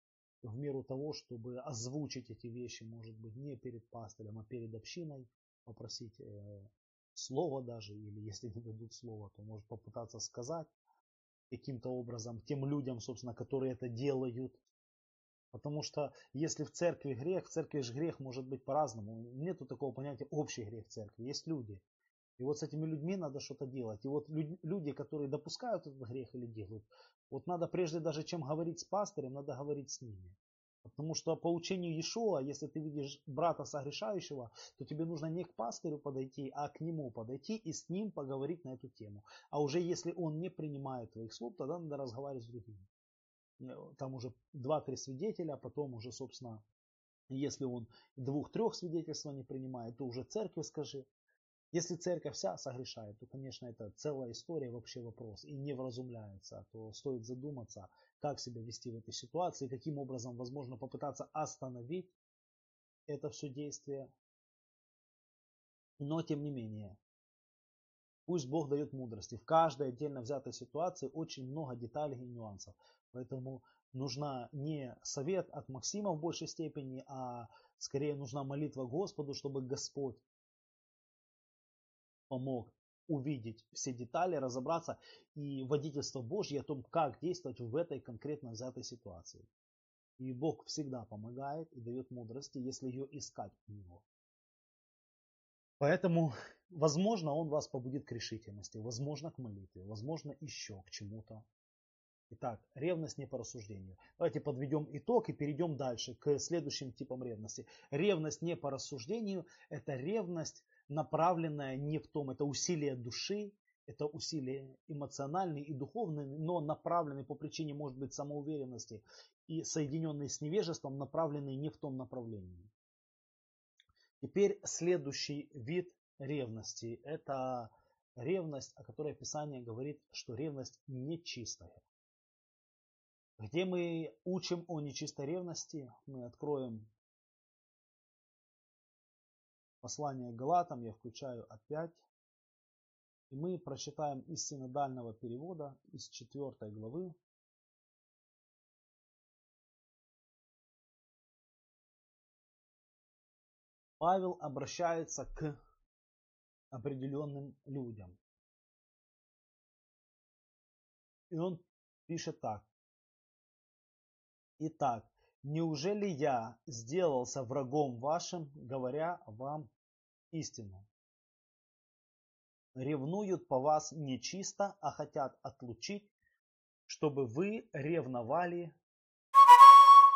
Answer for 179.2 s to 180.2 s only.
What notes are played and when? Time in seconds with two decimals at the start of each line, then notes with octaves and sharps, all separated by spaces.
179.35 C#6
179.47 B5
179.59 C#6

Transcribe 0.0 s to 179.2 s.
в меру того, чтобы озвучить эти вещи, может быть, не перед пастырем, а перед общиной, попросить э, слова даже, или если не дадут слова, то может попытаться сказать каким-то образом тем людям, собственно, которые это делают. Потому что если в церкви грех, в церкви же грех может быть по-разному. Нету такого понятия общий грех церкви. Есть люди. И вот с этими людьми надо что-то делать. И вот люди, которые допускают этот грех или делают, вот надо прежде даже чем говорить с пастырем, надо говорить с ними. Потому что по учению Иешуа, если ты видишь брата согрешающего, то тебе нужно не к пастырю подойти, а к нему подойти и с ним поговорить на эту тему. А уже если он не принимает твоих слов, тогда надо разговаривать с другими. Там уже два-три свидетеля, а потом уже, собственно, если он двух-трех свидетельства не принимает, то уже церкви скажи. Если церковь вся согрешает, то, конечно, это целая история, вообще вопрос, и не вразумляется, то стоит задуматься, как себя вести в этой ситуации, каким образом, возможно, попытаться остановить это все действие. Но, тем не менее, пусть Бог дает мудрости. В каждой отдельно взятой ситуации очень много деталей и нюансов. Поэтому нужна не совет от Максима в большей степени, а скорее нужна молитва Господу, чтобы Господь помог увидеть все детали, разобраться и водительство Божье о том, как действовать в этой конкретно взятой ситуации. И Бог всегда помогает и дает мудрости, если ее искать у Него. Поэтому, возможно, Он вас побудит к решительности, возможно, к молитве, возможно, еще к чему-то. Итак, ревность не по рассуждению. Давайте подведем итог и перейдем дальше к следующим типам ревности. Ревность не по рассуждению– это ревность, направленная не в том, это усилие души, это усилие эмоциональные и духовные, но направленные по причине, может быть, самоуверенности и соединенные с невежеством, направленные не в том направлении. Теперь следующий вид ревности– это ревность, о которой Писание говорит, что ревность нечистая где мы учим о нечистой ревности. Мы откроем послание Галатам, я включаю опять. И мы прочитаем из синодального перевода, из 4 главы. Павел обращается к определенным людям. И он пишет так. Итак, неужели я сделался врагом вашим, говоря вам истину? Ревнуют по вас нечисто, а хотят отлучить, чтобы вы ревновали